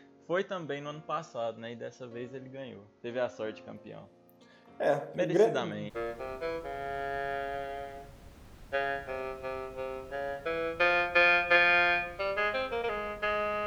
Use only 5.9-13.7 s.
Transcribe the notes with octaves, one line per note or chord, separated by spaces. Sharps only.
A#2
C3
E3
C#3
C#3
C3
C3
C3
C#3
E3
F3
F3
F3
G3
G#3
C4
A#3
A#3
G#3
G#3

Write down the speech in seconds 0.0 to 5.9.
foi também no ano passado, né? E dessa vez ele ganhou. Teve a sorte campeão. É, merecidamente.